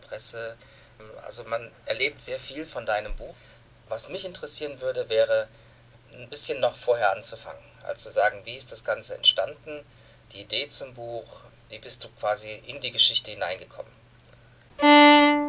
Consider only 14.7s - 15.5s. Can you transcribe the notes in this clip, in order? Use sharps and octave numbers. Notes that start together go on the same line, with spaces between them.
D4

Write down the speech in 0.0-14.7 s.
Presse. Also man erlebt sehr viel von deinem Buch. Was mich interessieren würde, wäre ein bisschen noch vorher anzufangen. Also zu sagen, wie ist das Ganze entstanden, die Idee zum Buch, wie bist du quasi in die Geschichte hineingekommen?